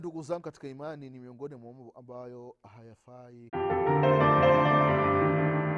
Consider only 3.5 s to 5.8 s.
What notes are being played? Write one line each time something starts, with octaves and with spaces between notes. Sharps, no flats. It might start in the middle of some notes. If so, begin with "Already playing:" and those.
F2 G4
F2 A4
D3 A#4
A3 C5
F2 D5
F2
C5
D3
D5
A3
G2
G2
D#3
A3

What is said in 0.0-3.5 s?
ndugu zangu katika imani ni miongoni mwa mambo ambayo hayafai